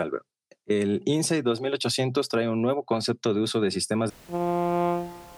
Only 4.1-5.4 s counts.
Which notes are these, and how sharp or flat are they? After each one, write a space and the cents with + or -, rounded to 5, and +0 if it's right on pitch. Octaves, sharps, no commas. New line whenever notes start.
F3 -5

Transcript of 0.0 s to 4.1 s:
Albert. El Insight 2800 trae un nuevo concepto de uso de sistemas